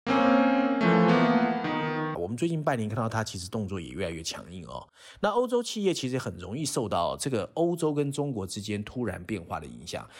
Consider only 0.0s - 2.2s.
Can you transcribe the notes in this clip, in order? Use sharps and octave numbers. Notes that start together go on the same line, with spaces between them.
A#3 C4 C#4
E3 F3 A3
A#3 B3
D#3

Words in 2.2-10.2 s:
我们最近半年看到他其实动作也越来越强硬哦。那欧洲企业其实很容易受到这个欧洲跟中国之间突然变化的影响。